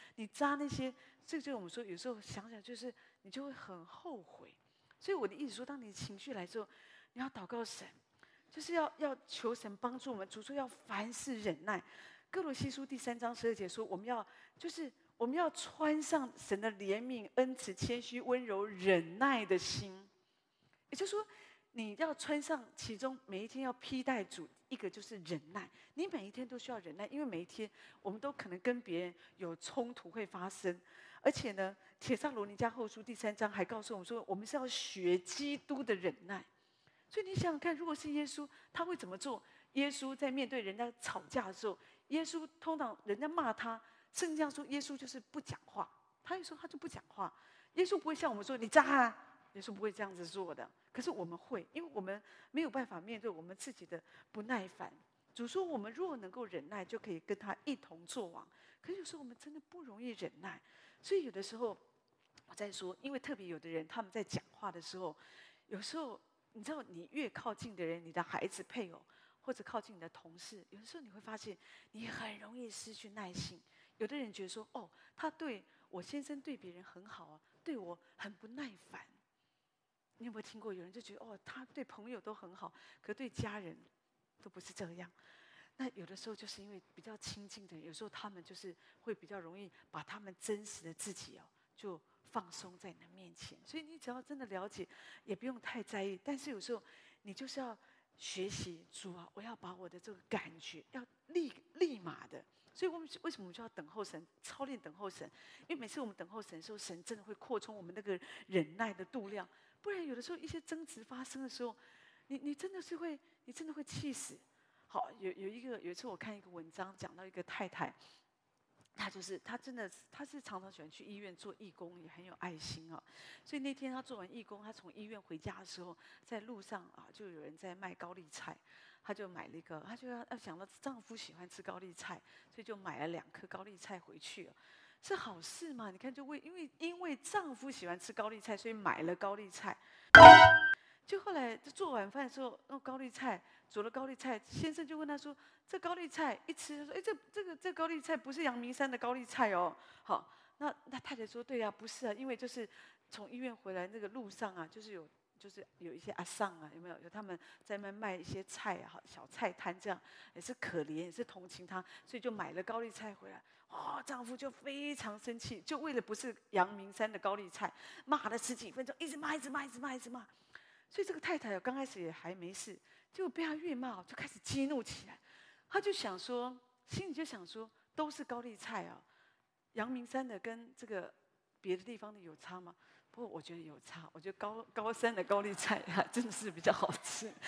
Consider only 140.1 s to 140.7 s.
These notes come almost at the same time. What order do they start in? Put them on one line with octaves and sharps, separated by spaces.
G6 E5 B5 A#5 F#5